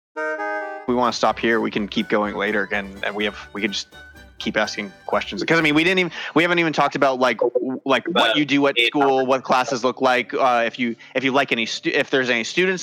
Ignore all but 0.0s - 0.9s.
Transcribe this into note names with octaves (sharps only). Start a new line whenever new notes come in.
D#4 A#4
D#4 G#4
G4